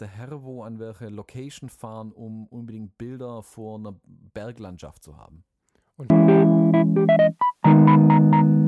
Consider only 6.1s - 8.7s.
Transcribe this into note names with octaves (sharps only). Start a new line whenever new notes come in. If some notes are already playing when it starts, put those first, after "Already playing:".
Already playing: E3 G#3 C#4 E4
G4
E4
G4
E5
D#5
B5
D#3 G#3 B3 D#4 A#5
B5
A#5
A#5